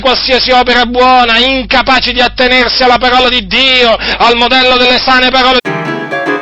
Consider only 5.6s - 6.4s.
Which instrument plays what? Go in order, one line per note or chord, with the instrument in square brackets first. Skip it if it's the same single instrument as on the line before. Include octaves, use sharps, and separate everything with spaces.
[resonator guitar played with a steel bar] D3 E3 G3 G#3 G4 A#4
A3 B3 E4 G#4
G4 C#5 F5
D4 E4 F#4 G#4 C5